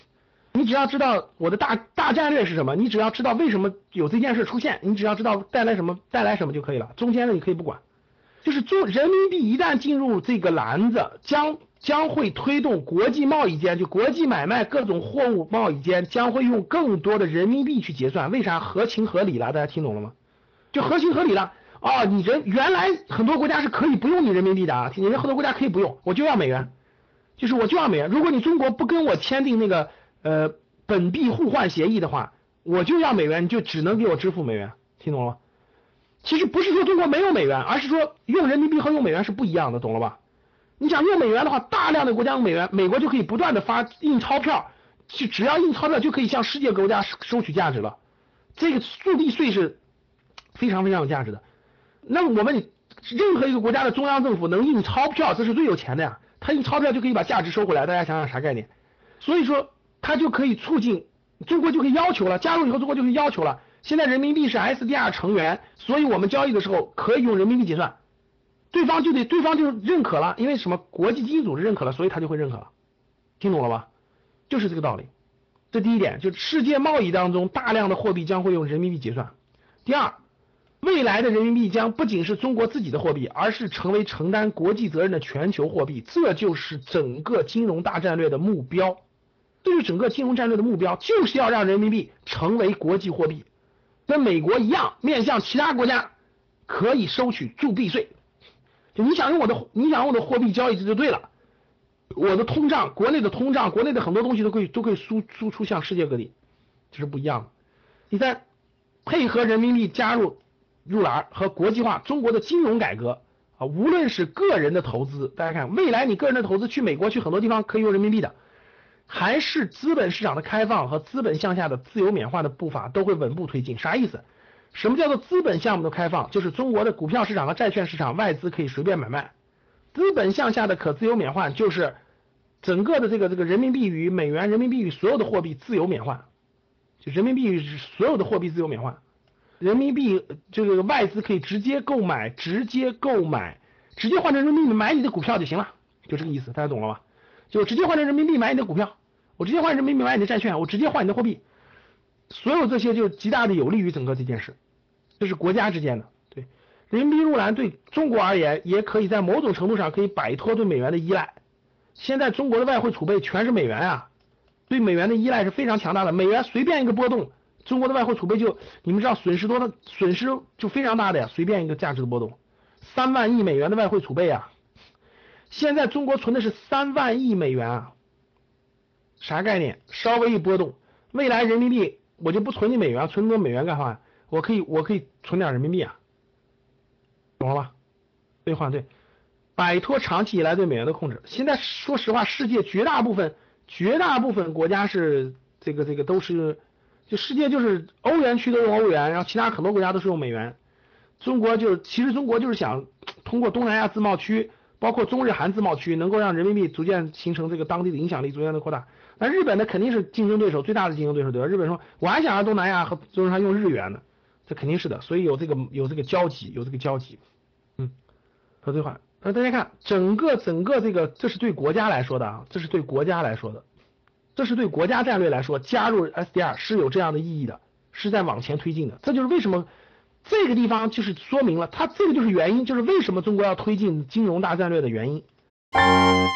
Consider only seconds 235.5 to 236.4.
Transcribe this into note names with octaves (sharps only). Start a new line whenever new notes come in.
F#2 C#4 A#4 G5 C6 A6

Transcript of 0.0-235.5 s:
你只要知道我的大大战略是什么，你只要知道为什么有这件事出现，你只要知道带来什么带来什么就可以了。中间的你可以不管，就是做人民币一旦进入这个篮子，将将会推动国际贸易间就国际买卖各种货物贸易间将会用更多的人民币去结算。为啥合情合理了？大家听懂了吗？就合情合理了。哦，你人原来很多国家是可以不用你人民币的啊，你人很多国家可以不用，我就要美元，就是我就要美元。如果你中国不跟我签订那个呃本币互换协议的话，我就要美元，你就只能给我支付美元，听懂了吗？其实不是说中国没有美元，而是说用人民币和用美元是不一样的，懂了吧？你想用美元的话，大量的国家用美元，美国就可以不断的发印钞票，就只要印钞票就可以向世界国家收取价值了。这个速币税是非常非常有价值的。那么我们任何一个国家的中央政府能印钞票，这是最有钱的呀。他印钞票就可以把价值收回来，大家想想啥概念？所以说他就可以促进中国就可以要求了，加入以后中国就可以要求了。现在人民币是 SDR 成员，所以我们交易的时候可以用人民币结算。对方就得，对方就认可了，因为什么？国际经济组织认可了，所以他就会认可了。听懂了吧？就是这个道理。这第一点，就世界贸易当中大量的货币将会用人民币结算。第二，未来的人民币将不仅是中国自己的货币，而是成为承担国际责任的全球货币。这就是整个金融大战略的目标。对于整个金融战略的目标，就是要让人民币成为国际货币，跟美国一样，面向其他国家可以收取铸币税。就你想用我的，你想用我的货币交易这就对了。我的通胀，国内的通胀，国内的很多东西都可以都可以输输出向世界各地，这是不一样的。第三，配合人民币加入入篮和国际化，中国的金融改革啊，无论是个人的投资，大家看未来你个人的投资去美国去很多地方可以用人民币的，还是资本市场的开放和资本向下的自由免换的步伐都会稳步推进。啥意思？什么叫做资本项目的开放？就是中国的股票市场和债券市场，外资可以随便买卖。资本向下的可自由免换，就是整个的这个这个人民币与美元、人民币与所有的货币自由免换，就人民币与所有的货币自由免换。人民币这个外资可以直接购买，直接购买，直接换成人民币买你的股票就行了，就这个意思，大家懂了吧？就直接换成人民币买你的股票，我直接换人民币买你的债券，我直接换你的货币。所有这些就极大的有利于整个这件事，这是国家之间的对人民币入篮对中国而言，也可以在某种程度上可以摆脱对美元的依赖。现在中国的外汇储备全是美元啊，对美元的依赖是非常强大的。美元随便一个波动，中国的外汇储备就你们知道损失多的损失就非常大的呀，随便一个价值的波动，三万亿美元的外汇储备啊，现在中国存的是三万亿美元啊，啥概念？稍微一波动，未来人民币。我就不存你美元，存那么多美元干啥呀？我可以，我可以存点人民币啊，懂了吧？兑换对，摆脱长期以来对美元的控制。现在说实话，世界绝大部分、绝大部分国家是这个、这个都是，就世界就是欧元区都用欧元，然后其他很多国家都是用美元。中国就是其实中国就是想通过东南亚自贸区，包括中日韩自贸区，能够让人民币逐渐形成这个当地的影响力，逐渐的扩大。那日本呢，肯定是竞争对手最大的竞争对手，对吧？日本说我还想让东南亚和中日韩用日元呢，这肯定是的，所以有这个有这个交集，有这个交集。嗯，说对话。那大家看，整个整个这个，这是对国家来说的啊，这是对国家来说的，这是对国家战略来说，加入 SDR 是有这样的意义的，是在往前推进的。这就是为什么这个地方就是说明了，它这个就是原因，就是为什么中国要推进金融大战略的原因。